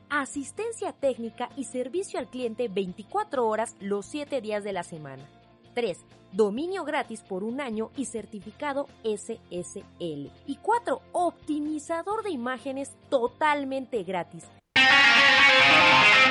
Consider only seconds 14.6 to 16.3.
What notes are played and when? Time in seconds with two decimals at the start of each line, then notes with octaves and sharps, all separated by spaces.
14.77 C4
14.90 C#4
15.04 A#3
15.18 C#4
15.29 C4
15.40 C#4
15.49 C4
15.60 C#3
15.71 D#3
15.80 F3
15.92 C3
16.01 G#3
16.12 C4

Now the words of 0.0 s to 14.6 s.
Asistencia técnica y servicio al cliente 24 horas los 7 días de la semana. 3. Dominio gratis por un año y certificado SSL. Y 4. Optimizador de imágenes totalmente gratis.